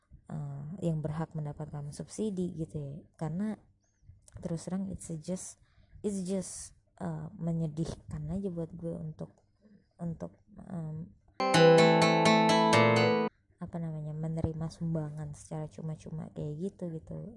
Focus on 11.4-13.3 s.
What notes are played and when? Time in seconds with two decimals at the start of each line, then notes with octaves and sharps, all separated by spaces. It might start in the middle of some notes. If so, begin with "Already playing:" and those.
Already playing: G3 C4
11.54 E3
11.78 A3
12.02 A3
12.25 A3
12.49 E4
12.73 A#2
12.96 B3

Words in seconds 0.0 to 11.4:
uh, yang berhak mendapatkan subsidi gitu ya. Karena terus terang it's just it's just uh, menyedihkan aja buat gue untuk untuk um,